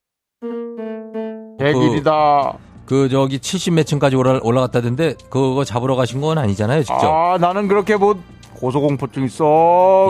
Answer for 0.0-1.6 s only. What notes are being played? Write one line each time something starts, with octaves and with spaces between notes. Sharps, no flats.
A#3
A3
A3